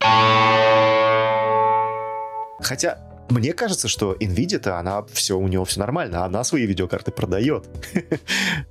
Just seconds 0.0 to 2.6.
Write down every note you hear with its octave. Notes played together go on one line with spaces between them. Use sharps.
A4 C#5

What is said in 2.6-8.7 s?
Хотя мне кажется, что Nvidia-то, она все, у него все нормально, она свои видеокарты продает.